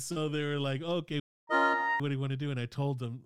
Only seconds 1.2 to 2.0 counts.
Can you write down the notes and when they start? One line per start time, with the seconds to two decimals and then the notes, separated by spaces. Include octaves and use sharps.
1.50 C#4 F4 A#4 D#5 A#5